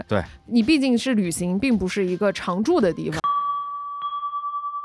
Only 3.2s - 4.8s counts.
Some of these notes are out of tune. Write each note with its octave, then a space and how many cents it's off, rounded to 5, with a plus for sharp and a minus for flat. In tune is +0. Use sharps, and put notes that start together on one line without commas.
D6 -35
D6 -20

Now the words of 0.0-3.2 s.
对，你毕竟是旅行，并不是一个常住的地方。